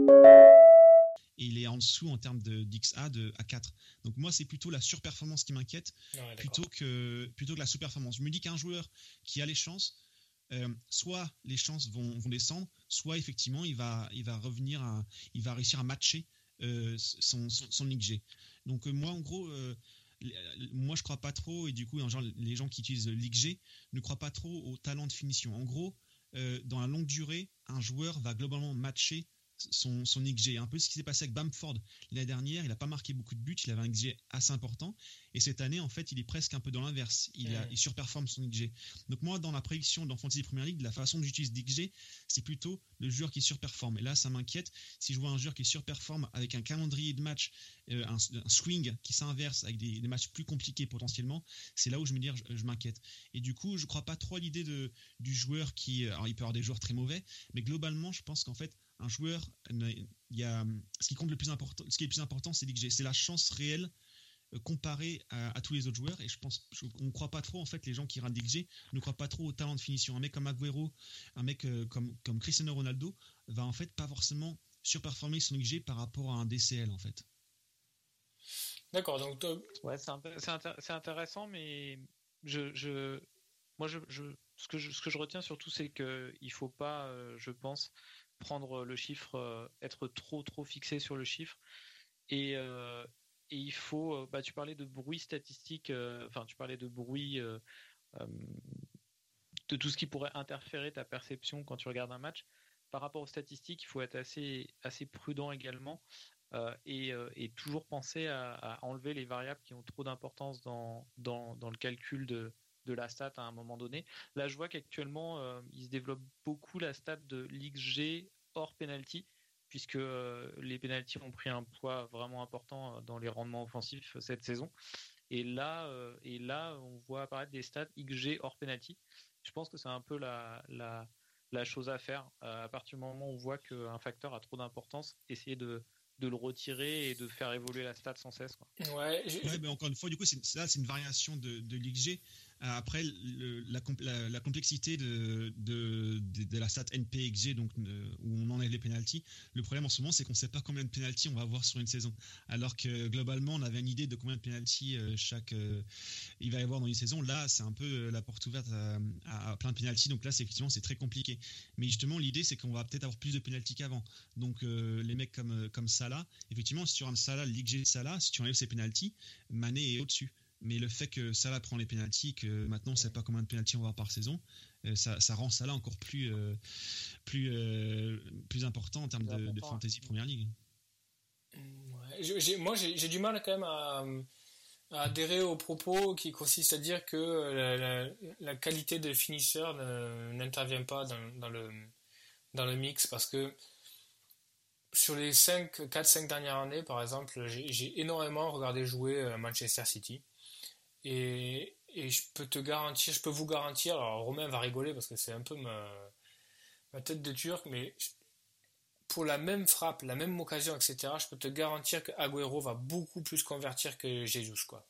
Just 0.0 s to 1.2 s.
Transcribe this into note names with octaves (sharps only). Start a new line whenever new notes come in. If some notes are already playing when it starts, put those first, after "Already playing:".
Already playing: C#4 G#4
C#5
E5